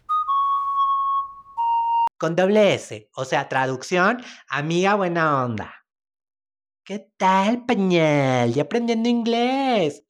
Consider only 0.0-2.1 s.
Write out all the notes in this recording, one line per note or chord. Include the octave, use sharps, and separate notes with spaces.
D#6
C#6
A#5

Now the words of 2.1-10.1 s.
con doble S. O sea, traducción, amiga buena onda. ¿Qué tal, Peñel? Ya aprendiendo inglés.